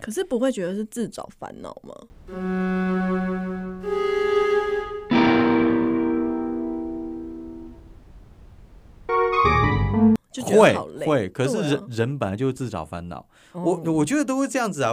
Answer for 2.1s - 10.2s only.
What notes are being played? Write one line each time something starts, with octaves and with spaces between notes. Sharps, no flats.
F#3
G4 G#4
B3 E4 G4 A#4
F#4 A#4 C#6
C6 C#6 D#6
D#2 A#2 G#4 D6 A#6
G#1 D3 B5
G2
A3 A#3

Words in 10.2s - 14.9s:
就觉得好累。会，可是人人本来就是自找烦恼。我我觉得都会这样子啊。